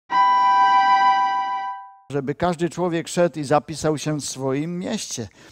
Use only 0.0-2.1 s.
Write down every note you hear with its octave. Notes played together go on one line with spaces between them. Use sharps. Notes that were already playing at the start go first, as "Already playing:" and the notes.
G5 B5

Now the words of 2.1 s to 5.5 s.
żeby każdy człowiek szedł i zapisał się w swoim mieście.